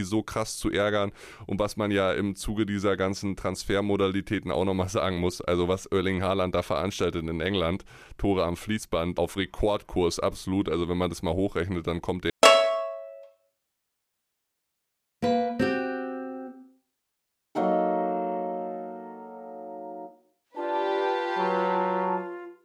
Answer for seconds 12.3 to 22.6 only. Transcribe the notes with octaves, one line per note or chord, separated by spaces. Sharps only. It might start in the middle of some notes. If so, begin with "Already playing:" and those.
C#5 E5
A#3 B4
C4 F#4 G4
F#3 A#3 D#4 A4
D4 F4 G4 B4 A5
F#3